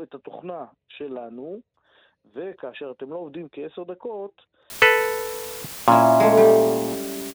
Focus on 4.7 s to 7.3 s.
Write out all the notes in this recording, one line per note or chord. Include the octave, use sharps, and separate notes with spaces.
A4 B4
A#2 C#4 E4
G#3 A3
G3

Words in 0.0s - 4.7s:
את התוכנה שלנו, וכאשר אתם לא עובדים כעשר דקות,